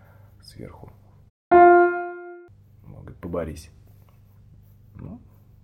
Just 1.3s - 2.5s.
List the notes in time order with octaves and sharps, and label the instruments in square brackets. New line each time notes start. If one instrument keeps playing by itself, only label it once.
[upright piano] F4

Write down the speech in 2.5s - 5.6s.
Он говорит, поборись. Ну,